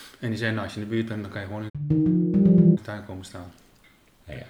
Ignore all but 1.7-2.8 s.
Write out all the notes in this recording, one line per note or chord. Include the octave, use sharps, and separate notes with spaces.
D3
D#3
F3
G3
F3
E3